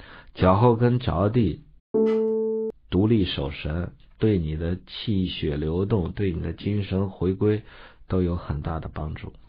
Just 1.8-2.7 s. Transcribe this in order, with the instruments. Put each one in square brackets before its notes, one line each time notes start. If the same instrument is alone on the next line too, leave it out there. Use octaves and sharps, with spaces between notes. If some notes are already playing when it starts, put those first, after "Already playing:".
[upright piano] A3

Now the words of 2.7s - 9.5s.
独立守神，对你的气血流动，对你的精神回归。都有很大的帮助。